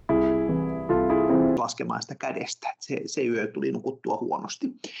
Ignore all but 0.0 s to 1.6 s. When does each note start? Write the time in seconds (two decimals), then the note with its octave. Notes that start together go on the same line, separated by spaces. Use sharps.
0.09 C2 E4 G#4
0.49 C3 E3
0.89 C2 F4 A4
1.10 E4 G#4
1.29 C3 E3 C4 E4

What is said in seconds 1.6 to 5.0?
laskemaan sitä kädestä. Se, se yö tuli nukuttua huonosti.